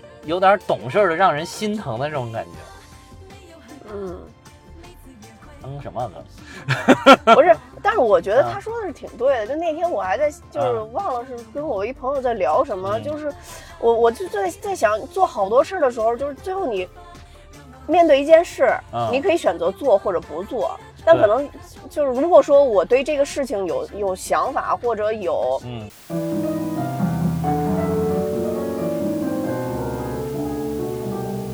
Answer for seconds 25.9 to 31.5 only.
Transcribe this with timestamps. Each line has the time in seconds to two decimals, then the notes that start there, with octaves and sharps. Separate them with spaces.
26.10 E3 D5
26.32 G#2
26.43 D#5
26.55 B3
26.76 C3 F5
27.00 E2
27.21 E2
27.44 D3 F#5
27.66 F#2
27.77 E5
27.88 A3
28.10 F#3 D5
28.33 A#2
28.44 D#5
28.55 C#4
28.78 E3 D5
29.00 G#2
29.22 C4
29.44 B2 C5
29.66 C#2
29.78 A#4
29.89 B3
29.99 G#4
30.11 C#3 A4
30.34 D2
30.45 G#4
30.57 A3
30.78 B2 F#4
31.01 C2
31.12 G4
31.23 C2